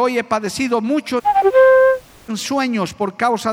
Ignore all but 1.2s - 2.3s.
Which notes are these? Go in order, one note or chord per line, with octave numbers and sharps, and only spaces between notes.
G#5
G5
G4
C5